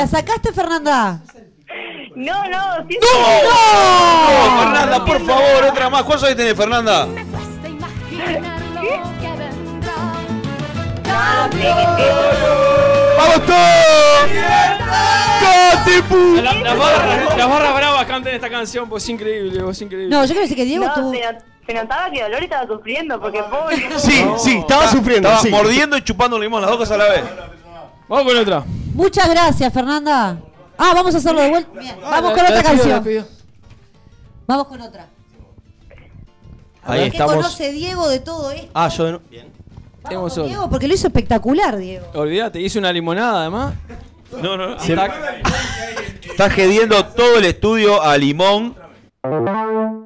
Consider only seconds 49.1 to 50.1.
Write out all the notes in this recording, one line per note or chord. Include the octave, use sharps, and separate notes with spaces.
C3
D#3
A#2
G3
A3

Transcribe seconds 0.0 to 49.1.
¿La sacaste, Fernanda? No, no, sí. ¡No! Fernanda, por favor, otra más. ¿Cuántos años tenés, Fernanda? ¡Vamos todos! ¡Catipu! La- Las barras, las barras bravas cantan esta canción, pues es increíble, es increíble. No, yo quiero decir que Diego No, tuvo. se, not- se notaba que Dolores estaba sufriendo porque pobre. Sí, sí, estaba sufriendo. Estaba sí. mordiendo y chupando limón, las dos cosas a la vez. Vamos con otra. Muchas gracias, Fernanda. Ah, vamos a hacerlo de vuelta. Bien, vamos con otra canción. Vamos con otra. Ahí ¿Qué estamos. conoce Diego de todo esto? Ah, yo no. Bien. Tenemos Con otra. Diego, porque lo hizo espectacular, Diego. Olvídate, hice una limonada además. No, no, no. Está gediendo todo el estudio a limón.